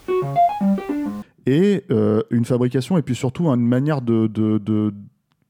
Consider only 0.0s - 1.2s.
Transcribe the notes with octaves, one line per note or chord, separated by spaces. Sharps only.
F#4
C#3
F5
G#5
G3
G4
D4
G#2